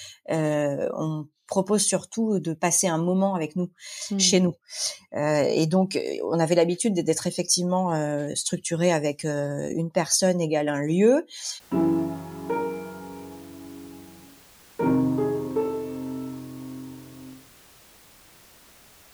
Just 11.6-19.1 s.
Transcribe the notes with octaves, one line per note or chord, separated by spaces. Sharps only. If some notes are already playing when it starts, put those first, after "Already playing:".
F#2 C#3 E3 E4
A#4
F2 C3 D#3 A#4
G#4
A4